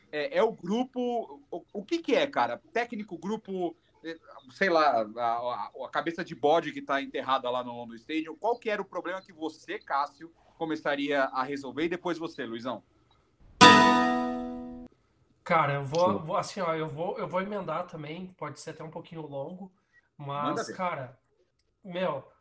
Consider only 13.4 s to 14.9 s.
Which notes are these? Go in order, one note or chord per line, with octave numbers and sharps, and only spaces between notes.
B3 E4 A5 A#5